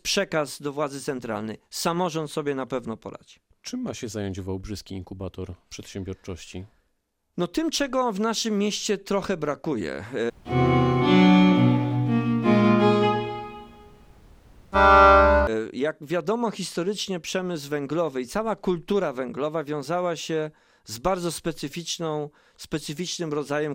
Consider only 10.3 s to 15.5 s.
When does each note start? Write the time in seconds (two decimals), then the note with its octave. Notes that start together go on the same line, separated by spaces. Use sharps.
10.48 E2 C3 F#4
11.02 F#3 D4
11.55 B2
12.07 A#3
12.43 A#2 G#3 F4
12.80 G#4
14.74 C#2 G3 G#3 D4